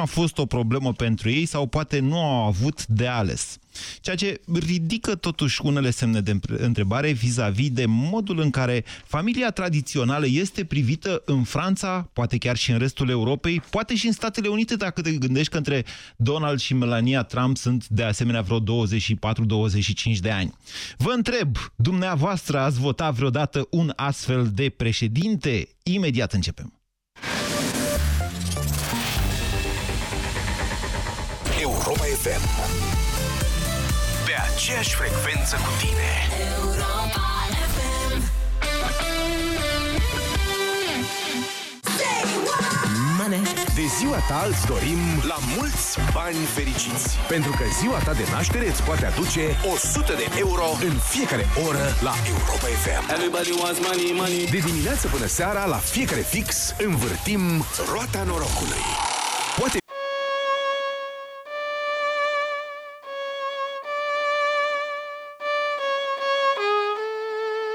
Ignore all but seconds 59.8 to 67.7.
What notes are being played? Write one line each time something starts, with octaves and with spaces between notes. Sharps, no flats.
C#5
D5
C#5
D5
D5
C#5
C#5
G#4
A4